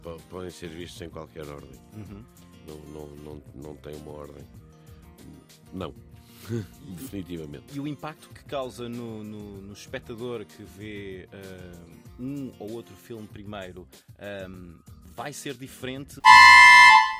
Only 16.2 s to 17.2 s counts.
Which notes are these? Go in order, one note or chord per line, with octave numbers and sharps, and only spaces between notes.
A5 B5 C6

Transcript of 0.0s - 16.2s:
Podem ser vistos em qualquer ordem. Uhum. Não, não, não, não tem uma ordem. Não. Definitivamente. E o impacto que causa no, no, no espectador que vê uh, um ou outro filme primeiro um, vai ser diferente?